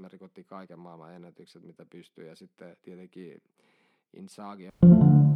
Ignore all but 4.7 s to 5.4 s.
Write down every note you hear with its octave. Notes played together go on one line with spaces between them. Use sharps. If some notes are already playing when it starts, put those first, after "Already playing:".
F3
A3
D3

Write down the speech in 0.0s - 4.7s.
Me rikottiin kaiken maailman ennätykset, mitä pystyy. Ja sitten tietenkin Insaagi